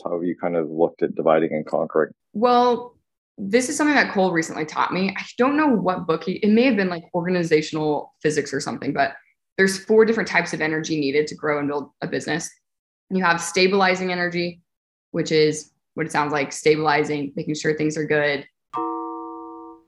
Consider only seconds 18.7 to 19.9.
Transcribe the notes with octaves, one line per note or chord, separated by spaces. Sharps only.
E4 A#4 F#5 A#5 C6 D6